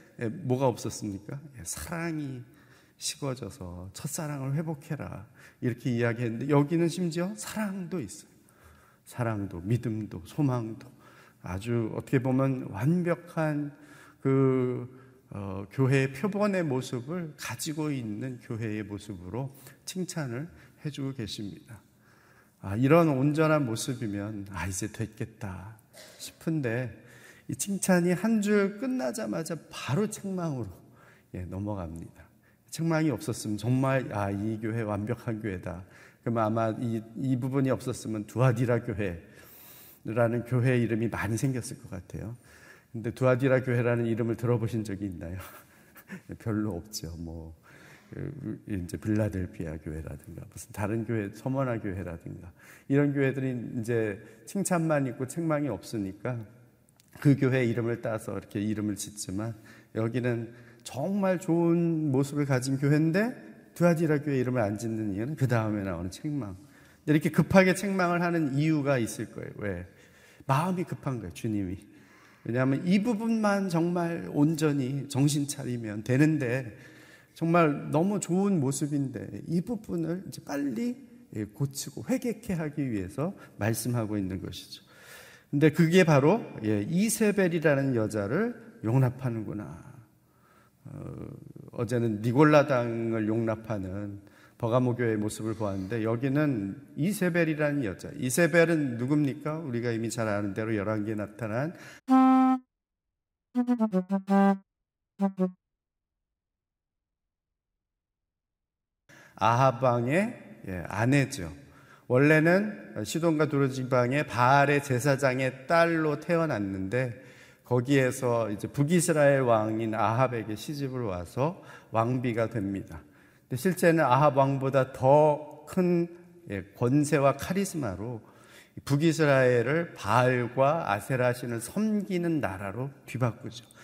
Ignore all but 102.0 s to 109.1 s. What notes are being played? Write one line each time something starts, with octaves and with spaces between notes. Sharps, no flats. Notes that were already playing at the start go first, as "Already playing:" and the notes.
C4
B3
B3
A3
F#3
G3
G3
G3
F#3